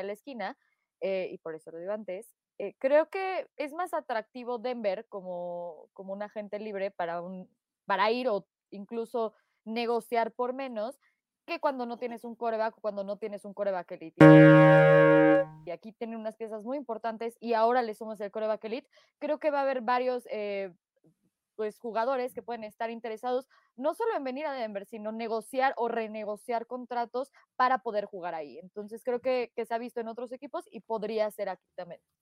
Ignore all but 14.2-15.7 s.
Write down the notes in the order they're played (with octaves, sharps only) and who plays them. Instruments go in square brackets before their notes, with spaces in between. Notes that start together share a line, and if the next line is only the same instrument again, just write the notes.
[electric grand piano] D#3 [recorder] C#5